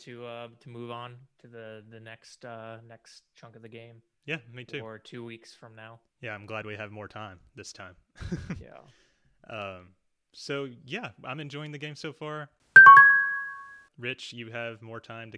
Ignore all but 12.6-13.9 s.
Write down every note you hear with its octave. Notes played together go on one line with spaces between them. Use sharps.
G6
C#6
G#6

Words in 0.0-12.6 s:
to uh to move on to the the next uh next chunk of the game. yeah me too Or two weeks from now. yeah i'm glad we have more time this time Yeah. Um, so yeah, I'm enjoying the game so far.